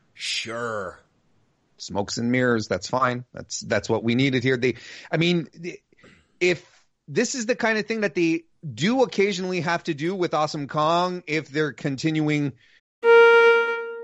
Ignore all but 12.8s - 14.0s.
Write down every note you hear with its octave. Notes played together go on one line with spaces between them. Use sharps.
A#4